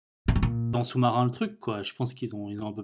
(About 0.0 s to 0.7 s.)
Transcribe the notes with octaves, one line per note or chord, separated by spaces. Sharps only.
A#2
G#2
A#2